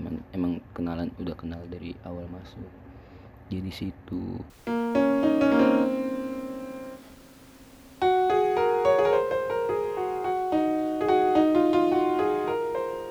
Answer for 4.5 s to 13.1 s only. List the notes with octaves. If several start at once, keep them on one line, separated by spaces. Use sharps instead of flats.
A#3
C#4
D#4
C#4
A#3
C4
F#4
G#4
A#4
C#5
G#4
A#4
C5
C5
A#4
G#4
F#4
F#4
D#4
G#4
F#4
D#4
F4
F4
F#4
G#4
A#4
C5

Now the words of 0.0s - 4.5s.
Emang, emang kenalan udah kenal dari awal masuk. Jadi situ.